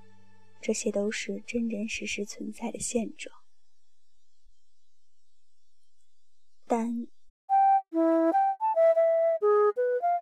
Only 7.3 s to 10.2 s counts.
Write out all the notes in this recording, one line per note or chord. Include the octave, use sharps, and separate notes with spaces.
G5
E4
G5
A5
E5
E5
G#4
B4
F5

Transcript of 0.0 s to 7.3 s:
这些都是真真实实存在的现状。但